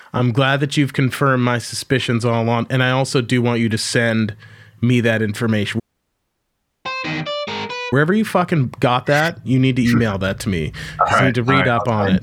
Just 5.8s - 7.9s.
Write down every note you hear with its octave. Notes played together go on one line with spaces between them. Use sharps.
C5
E2 D#3
D5
G#3 A#4
B4